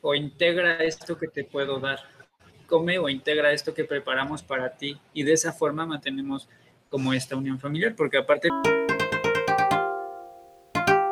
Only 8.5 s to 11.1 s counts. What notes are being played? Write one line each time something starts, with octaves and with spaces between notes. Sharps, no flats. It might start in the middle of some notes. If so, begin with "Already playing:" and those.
Already playing: C#4 E4
A#4
C5
C5
C5
A#4
C5
G4
G4
F4
F4
G4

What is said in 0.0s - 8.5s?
o integra esto que te puedo dar, come o integra esto que preparamos para ti. Y de esa forma mantenemos como esta unión familiar, porque aparte